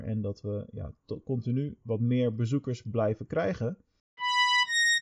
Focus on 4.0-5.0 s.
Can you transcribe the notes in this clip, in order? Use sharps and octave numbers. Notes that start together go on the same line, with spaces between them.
B5
A#6